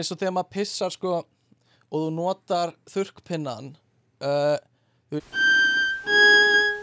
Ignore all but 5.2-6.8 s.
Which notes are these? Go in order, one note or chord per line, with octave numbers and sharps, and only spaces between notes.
G6
G#4 G#6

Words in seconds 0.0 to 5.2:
eins og þegar maður pissar sko og þú notar þurrkpinnan uh, þú